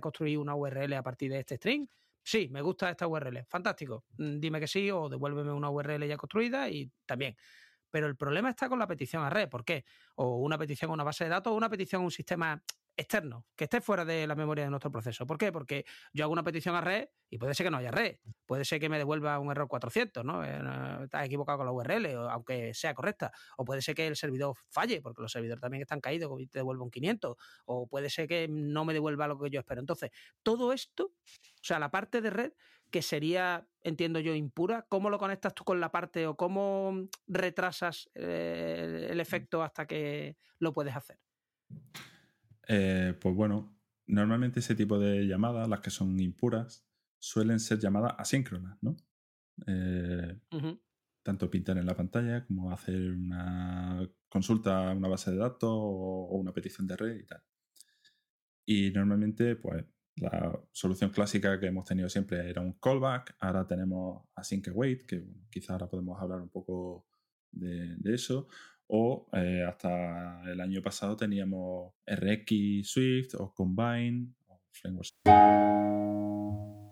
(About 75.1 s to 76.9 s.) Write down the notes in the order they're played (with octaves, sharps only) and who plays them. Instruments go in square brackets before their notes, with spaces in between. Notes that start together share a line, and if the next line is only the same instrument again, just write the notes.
[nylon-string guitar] G#2 D#4 [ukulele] G#4 F#5 G#5